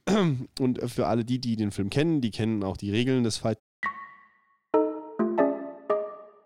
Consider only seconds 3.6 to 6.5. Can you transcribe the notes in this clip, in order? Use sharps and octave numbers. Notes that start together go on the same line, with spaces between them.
C#6 A#6 B6
D#4 A4 D#5 A#5
A3 F4 G4
C#4 G#4 D5 E5 A5
G#4 D#5 D6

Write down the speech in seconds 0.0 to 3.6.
Und für alle die, die den Film kennen, die kennen auch die Regeln des Fight